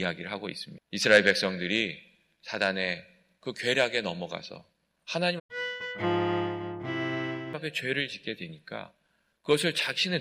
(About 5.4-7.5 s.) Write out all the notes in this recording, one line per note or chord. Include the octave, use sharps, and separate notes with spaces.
B4
G#2 F3
C3 E4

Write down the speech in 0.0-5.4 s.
이야기를 하고 있습니다. 이스라엘 백성들이 사단의 그 괴락에 넘어가서 하나님